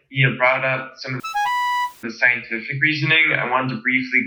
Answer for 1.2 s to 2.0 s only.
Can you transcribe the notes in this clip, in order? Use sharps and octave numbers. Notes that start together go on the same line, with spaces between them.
E6
G#5
B5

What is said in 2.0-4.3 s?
the scientific reasoning, I wanted to briefly